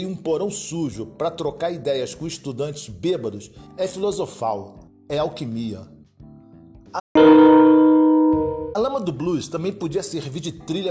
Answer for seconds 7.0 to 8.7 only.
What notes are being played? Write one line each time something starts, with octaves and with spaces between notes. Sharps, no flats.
D#4 A#4 B4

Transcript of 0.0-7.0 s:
em um porão sujo para trocar ideias com estudantes bêbados é filosofal, é alquimia. A